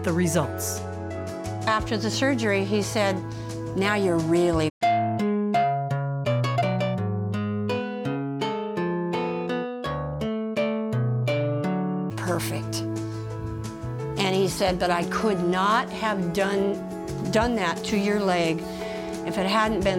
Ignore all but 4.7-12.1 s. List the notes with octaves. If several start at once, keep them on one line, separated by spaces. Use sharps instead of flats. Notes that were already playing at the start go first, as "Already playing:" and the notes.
A2 F5
G#3
C#3 F5
C#3
B2 D5
C#5
F5
F#3 D5
D5
G#2
G#3
B3 B4
C#3
G#3 A4
F3
B3 A4
B3
D2 C#5
A3
A3 D5
B2
D3 D5
F#3